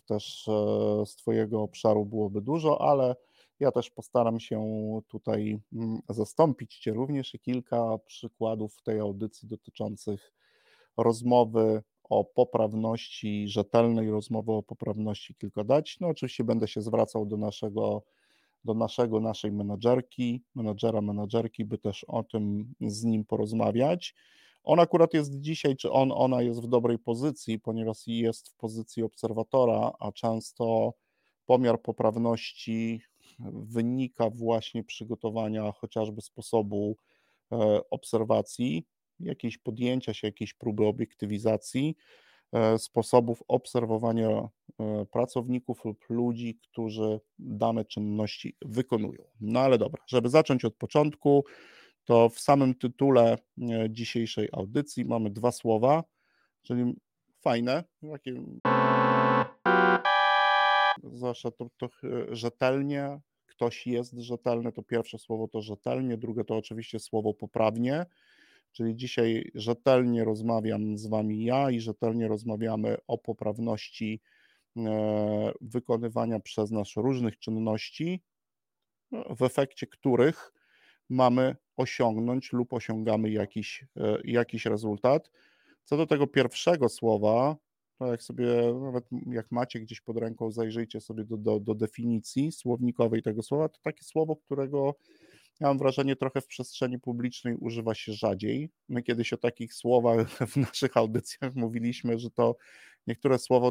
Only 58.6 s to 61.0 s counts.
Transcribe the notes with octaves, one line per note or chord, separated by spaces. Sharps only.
C3 A3 B3 C#4
F#3 B3 F4 G4
D5 G5 G#5 B5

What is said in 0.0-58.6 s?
też e, z Twojego obszaru byłoby dużo, ale ja też postaram się tutaj mm, zastąpić Cię również i kilka przykładów w tej audycji dotyczących rozmowy o poprawności, rzetelnej rozmowy o poprawności kilka dać. No oczywiście będę się zwracał do naszego, do naszego, naszej menadżerki, menadżera, menadżerki, by też o tym z nim porozmawiać. On akurat jest dzisiaj, czy on, ona jest w dobrej pozycji, ponieważ jest w pozycji obserwatora, a często pomiar poprawności wynika właśnie przygotowania chociażby sposobu e, obserwacji, jakiejś podjęcia się, jakiejś próby obiektywizacji, sposobów obserwowania e, pracowników lub ludzi, którzy dane czynności wykonują. No ale dobra, żeby zacząć od początku, to w samym tytule dzisiejszej audycji mamy dwa słowa, czyli fajne, takie,